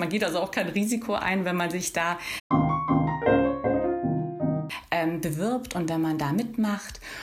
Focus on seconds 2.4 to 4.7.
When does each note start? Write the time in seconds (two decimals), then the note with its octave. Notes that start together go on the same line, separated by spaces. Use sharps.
2.50 C#2 C3 D#3 C6
2.69 C#6
2.88 C#2 C3 D#3 C6
3.07 A#5
3.22 A#4
3.26 C#2 C#3 C5
3.45 C#5
3.64 C#2 C#3 C5
3.74 D#4
3.84 F4
4.02 C2 C3 D#3
4.40 C2 C3 D#3 D#4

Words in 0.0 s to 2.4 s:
Man geht also auch kein Risiko ein, wenn man sich da